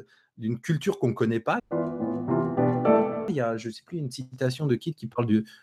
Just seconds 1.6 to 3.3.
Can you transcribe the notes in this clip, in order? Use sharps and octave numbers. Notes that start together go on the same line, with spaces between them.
E3 B3 F4 B4 D5
A2 E3 B3
C3 E3 B3 F4
B2 B3 D4 G4
A3 E4 A4 D5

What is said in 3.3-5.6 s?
Il y a, je ne sais plus, une citation de Kit qui parle du,